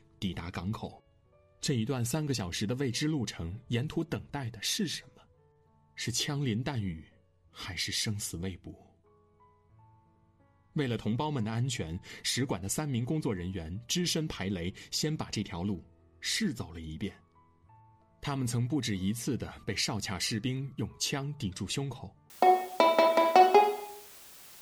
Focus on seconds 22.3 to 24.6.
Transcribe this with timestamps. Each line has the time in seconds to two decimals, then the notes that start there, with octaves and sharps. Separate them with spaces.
22.42 F#4
22.80 E4
22.98 E4
23.17 E4
23.36 F#4
23.54 G#4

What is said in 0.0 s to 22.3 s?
抵达港口。这一段三个小时的未知路程，沿途等待的是什么？是枪林弹雨，还是生死未卜？为了同胞们的安全，使馆的三名工作人员只身排雷，先把这条路试走了一遍。他们曾不止一次的被哨卡士兵用枪抵住胸口，